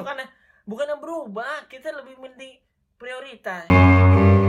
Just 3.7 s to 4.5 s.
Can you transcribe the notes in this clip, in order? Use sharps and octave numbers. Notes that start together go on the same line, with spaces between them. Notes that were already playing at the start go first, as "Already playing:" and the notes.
Already playing: F#2
G2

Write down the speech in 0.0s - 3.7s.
bukannya bukannya berubah, kita lebih penting prioritas.